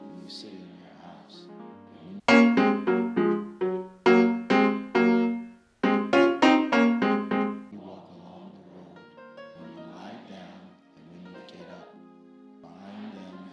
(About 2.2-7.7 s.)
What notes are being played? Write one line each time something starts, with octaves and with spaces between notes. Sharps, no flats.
A#3 C#4
G#3 C4
F#3 A#3
F3 G#3
F#3
F#3 A#3
G#3 C4
F#3 A#3
G#3 C4
C#4 F4
C4 D#4
A#3 C#4
G#3 C4
G#3 C4